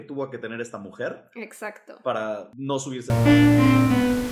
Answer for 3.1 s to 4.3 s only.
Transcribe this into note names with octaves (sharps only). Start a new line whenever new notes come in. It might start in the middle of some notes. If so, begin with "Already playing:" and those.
Already playing: A#2
D4
C4
B3